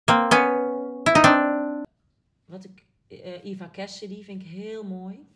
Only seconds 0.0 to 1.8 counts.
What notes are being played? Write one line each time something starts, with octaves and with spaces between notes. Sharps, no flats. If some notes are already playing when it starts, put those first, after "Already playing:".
A#3 C4
B3 C#4
E4
D#4
C4 D4